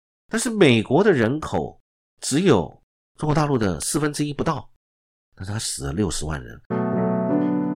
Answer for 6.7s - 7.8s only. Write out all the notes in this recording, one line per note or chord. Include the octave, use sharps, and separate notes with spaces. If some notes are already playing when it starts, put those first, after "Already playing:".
Already playing: B2 F#3 A3
B2 F#3 A3
D3 F#3 B3 D4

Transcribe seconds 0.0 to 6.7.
但是美国的人口只有中国大陆的四分之一不到，但是他死了六十万人。